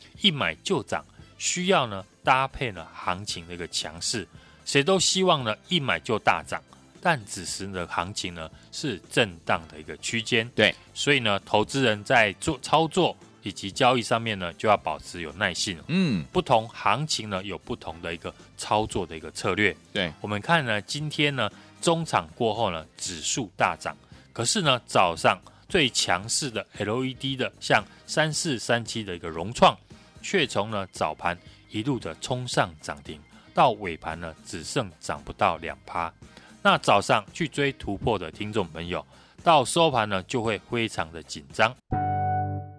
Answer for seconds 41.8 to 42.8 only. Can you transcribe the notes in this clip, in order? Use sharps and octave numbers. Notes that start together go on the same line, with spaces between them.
G2 D3 F#5